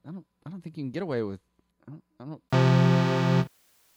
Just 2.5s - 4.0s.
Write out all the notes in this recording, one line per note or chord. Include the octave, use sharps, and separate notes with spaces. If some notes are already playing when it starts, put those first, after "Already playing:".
C3 F3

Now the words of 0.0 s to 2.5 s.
I don't, I don't think you can get away with. I don't, I don't.